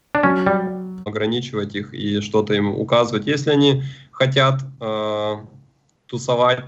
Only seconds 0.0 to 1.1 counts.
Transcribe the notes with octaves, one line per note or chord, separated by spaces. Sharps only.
D4
F#3 C#4
G3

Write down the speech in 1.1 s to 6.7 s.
ограничивать их и что-то им указывать. Если они хотят тусовать,